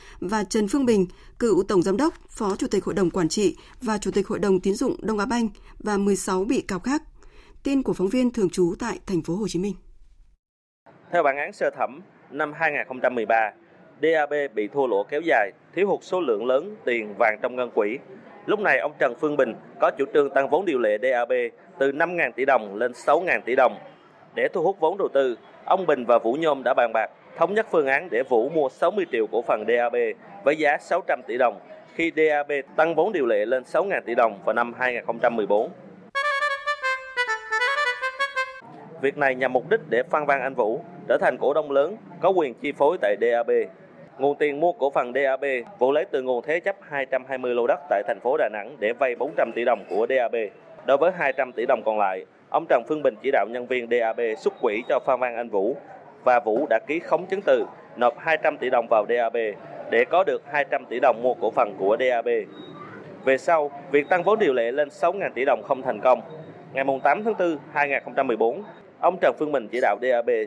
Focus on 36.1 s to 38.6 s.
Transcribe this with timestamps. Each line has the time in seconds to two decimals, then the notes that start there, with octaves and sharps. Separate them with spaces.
36.15 C#5
36.24 D5
36.32 C#5
36.41 D5
36.50 C#5
36.67 D5
36.83 C5
37.17 B4
37.28 A4
37.52 A4
37.60 B4
37.68 C#5
37.76 D5
37.85 B4
38.02 C5
38.20 C#5
38.36 C5